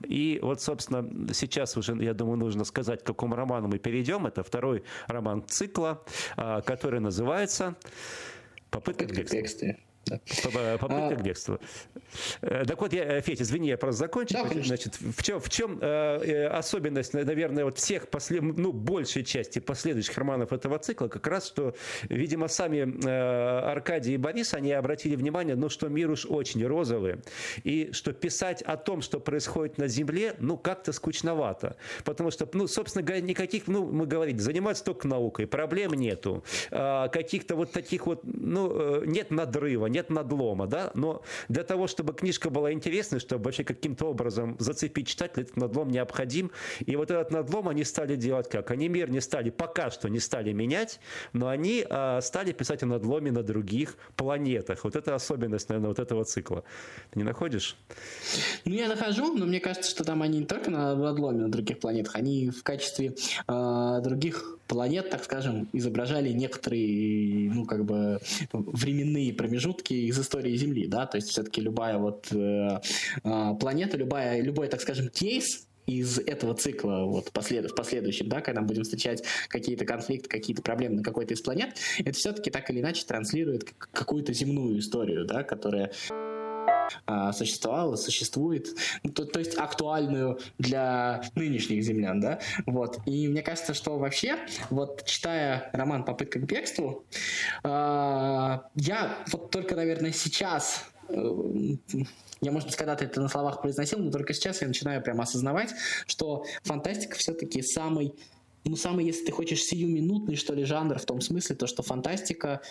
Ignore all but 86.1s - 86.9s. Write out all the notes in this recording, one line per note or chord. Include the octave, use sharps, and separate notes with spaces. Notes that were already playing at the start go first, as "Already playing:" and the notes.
Already playing: A3 D4 A4
E4 G4 C#5 E5 F5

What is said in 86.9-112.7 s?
а, существовала, существует, ну, то, то есть актуальную для нынешних землян, да, вот. И мне кажется, что вообще, вот читая роман «Попытка к бегству», а, я вот только, наверное, сейчас э, я, может быть, когда-то это на словах произносил, но только сейчас я начинаю прямо осознавать, что фантастика все-таки самый ну, самый, если ты хочешь, сиюминутный, что ли, жанр, в том смысле, то, что фантастика